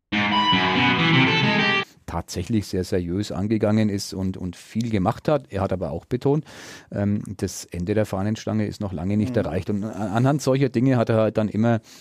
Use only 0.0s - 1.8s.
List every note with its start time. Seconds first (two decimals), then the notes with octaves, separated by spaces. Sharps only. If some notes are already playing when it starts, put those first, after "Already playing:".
0.13 G#2
0.33 B5
0.53 F#2
0.75 B2
0.99 E3
1.13 C3
1.27 A4
1.43 G#3
1.59 G4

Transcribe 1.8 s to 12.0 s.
tatsächlich sehr seriös angegangen ist und, und viel gemacht hat. Er hat aber auch betont, ähm, das Ende der Fahnenstange ist noch lange nicht mhm. erreicht. Und anhand solcher Dinge hat er halt dann immer